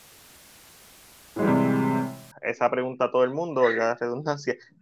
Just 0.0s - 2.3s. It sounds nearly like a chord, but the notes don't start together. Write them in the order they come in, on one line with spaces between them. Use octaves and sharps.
A2 G#3 E3 G3 C3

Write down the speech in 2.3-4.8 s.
Esa pregunta a todo el mundo, la redundancia.